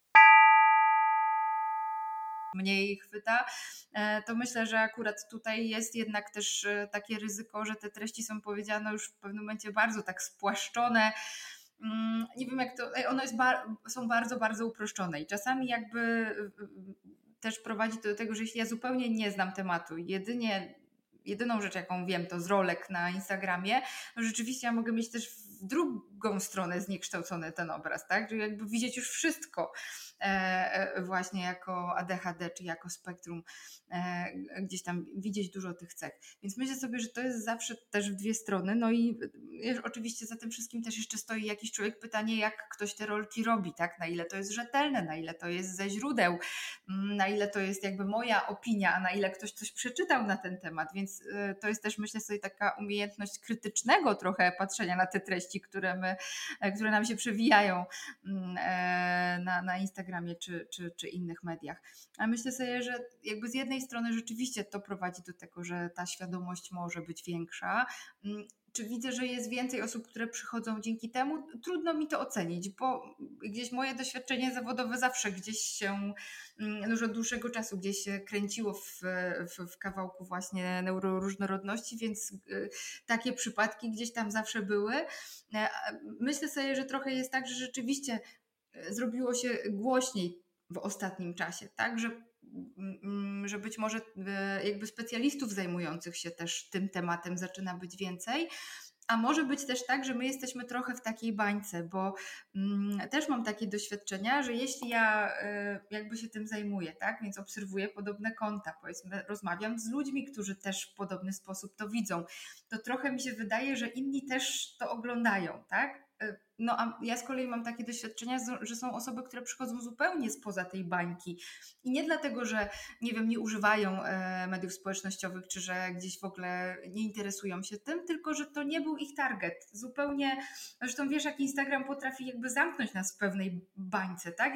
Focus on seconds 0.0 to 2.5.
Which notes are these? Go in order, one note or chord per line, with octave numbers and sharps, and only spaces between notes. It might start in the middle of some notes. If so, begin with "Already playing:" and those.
A5 D#6 G#6 B6 D7 F7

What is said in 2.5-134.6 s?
mniej chwyta. E, to myślę, że akurat tutaj jest jednak też takie ryzyko, że te treści są powiedziane już w pewnym momencie bardzo tak spłaszczone nie wiem jak to, one jest są bardzo, bardzo uproszczone i czasami jakby też prowadzi to do tego, że jeśli ja zupełnie nie znam tematu, jedynie jedyną rzecz, jaką wiem, to z rolek na Instagramie, no rzeczywiście ja mogę mieć też w drugą stronę zniekształcony ten obraz, tak? Że jakby widzieć już wszystko. E, e, właśnie jako ADHD czy jako spektrum, e, gdzieś tam widzieć dużo tych cech. Więc myślę sobie, że to jest zawsze też w dwie strony. No i oczywiście za tym wszystkim też jeszcze stoi jakiś człowiek, pytanie, jak ktoś te rolki robi, tak? Na ile to jest rzetelne, na ile to jest ze źródeł, mm, na ile to jest jakby moja opinia, a na ile ktoś coś przeczytał na ten temat. Więc więc to jest też myślę sobie taka umiejętność krytycznego trochę patrzenia na te treści, które, my, które nam się przewijają mm, na, na Instagramie czy, czy, czy innych mediach. A myślę sobie, że jakby z jednej strony rzeczywiście to prowadzi do tego, że ta świadomość może być większa, mm, czy widzę, że jest więcej osób, które przychodzą dzięki temu? Trudno mi to ocenić, bo gdzieś moje doświadczenie zawodowe zawsze gdzieś się mm, już od dłuższego czasu gdzieś się kręciło w, w, w kawałku właśnie neuroróżnorodności, więc y, takie przypadki gdzieś tam zawsze były. E, myślę sobie, że trochę jest tak, że rzeczywiście e, zrobiło się głośniej w ostatnim czasie, tak, że Mm, że być może e, jakby specjalistów zajmujących się też tym tematem zaczyna być więcej. A może być też tak, że my jesteśmy trochę w takiej bańce, bo mm, też mam takie doświadczenia, że jeśli ja y, jakby się tym zajmuję, tak, więc obserwuję podobne konta, powiedzmy, rozmawiam z ludźmi, którzy też w podobny sposób to widzą, to trochę mi się wydaje, że inni też to oglądają, tak? No a ja z kolei mam takie doświadczenia, że są osoby, które przychodzą zupełnie spoza tej bańki. I nie dlatego, że nie wiem, nie używają e, mediów społecznościowych, czy że gdzieś w ogóle nie interesują się tym, tylko że to nie był ich target. Zupełnie, zresztą wiesz, jak Instagram potrafi jakby zamknąć nas w pewnej bańce, tak?